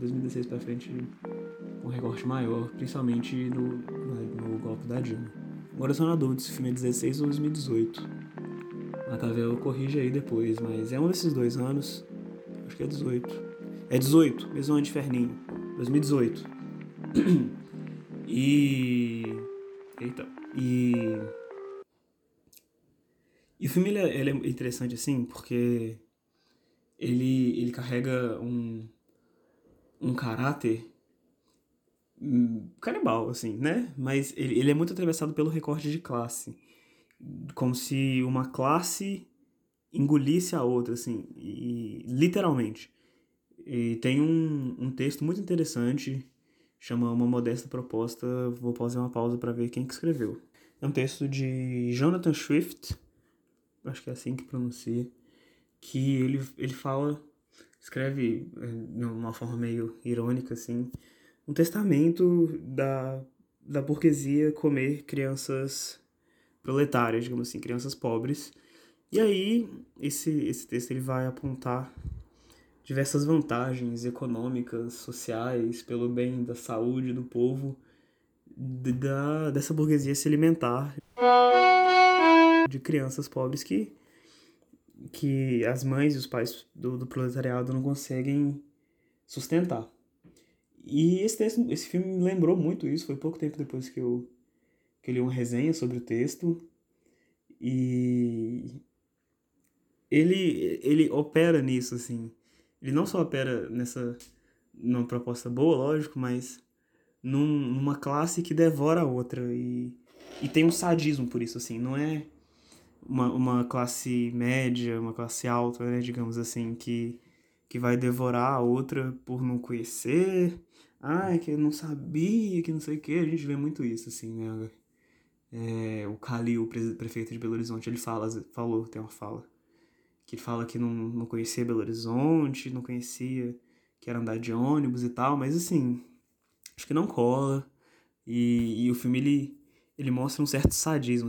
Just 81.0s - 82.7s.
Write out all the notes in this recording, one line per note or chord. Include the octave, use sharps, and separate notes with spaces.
B3
F#4
F#4
E4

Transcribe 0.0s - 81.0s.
2016 para frente, um recorte maior, principalmente no, no, golpe da Dilma. Agora eu sou na dúvida se o filme é 16 ou 2018. A Tavel corrige aí depois, mas é um desses dois anos. Acho que é 18. É 18, mesmo ano de Ferninho. 2018. e. Eita. E. E o filme ele é, ele é interessante assim porque ele, ele carrega um, um caráter hum, canibal, assim, né? Mas ele, ele é muito atravessado pelo recorte de classe. Como se uma classe engolisse a outra, assim, e, literalmente. E tem um, um texto muito interessante chama Uma Modesta Proposta. Vou fazer uma pausa para ver quem que escreveu. É um texto de Jonathan Swift, acho que é assim que pronuncia, que ele, ele fala, escreve é, de uma forma meio irônica, assim, um testamento da, da burguesia comer crianças proletárias, digamos assim, crianças pobres. E aí, esse, esse texto ele vai apontar diversas vantagens econômicas, sociais, pelo bem da saúde do povo, da, dessa burguesia se alimentar